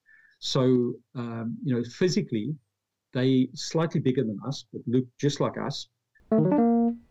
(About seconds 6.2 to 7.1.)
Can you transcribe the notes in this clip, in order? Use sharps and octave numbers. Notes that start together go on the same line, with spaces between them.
A3
D#3
F#3
D4
A#3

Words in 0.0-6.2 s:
So, um, you know, physically, they slightly bigger than us, but look just like us.